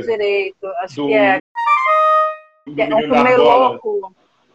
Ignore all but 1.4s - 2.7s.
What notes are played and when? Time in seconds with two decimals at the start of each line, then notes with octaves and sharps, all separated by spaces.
1.57 A#5
1.67 D6
1.77 C6
1.87 D#5